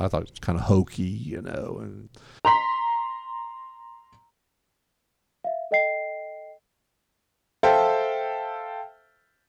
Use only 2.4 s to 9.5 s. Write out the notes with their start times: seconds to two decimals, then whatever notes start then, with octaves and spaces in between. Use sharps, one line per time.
2.45 A#5 C6 B6
5.44 E5 F5
5.71 A4 D#5 G5 C7
7.63 A4 C5 E5 F5 G5 A5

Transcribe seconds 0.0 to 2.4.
I thought it's kind of hokey, you know, and